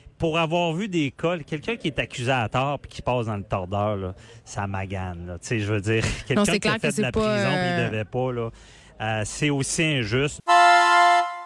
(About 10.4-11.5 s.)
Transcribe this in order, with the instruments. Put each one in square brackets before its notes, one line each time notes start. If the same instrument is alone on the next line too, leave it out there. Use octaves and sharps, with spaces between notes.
[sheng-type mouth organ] F4 F5 A5 B5 C6 E6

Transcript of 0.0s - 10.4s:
pour avoir vu des cas, quelqu'un qui est accusé à tort puis qui passe dans le tordeur, là, ça magane. Tu sais, je veux dire, quelqu'un qui a fait de la prison, il euh, devait pas là. Euh, c'est aussi injuste.